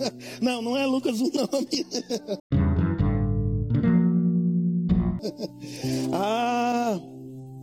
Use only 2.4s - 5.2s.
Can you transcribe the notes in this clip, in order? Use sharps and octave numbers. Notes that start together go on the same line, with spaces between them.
E2 G2 C#3
F#2 D#3 E3
A1 G2 D3
A#2 D3
F3 F#3 A#3
D#1 A#1 A#2 F#3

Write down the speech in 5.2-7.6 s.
Ah.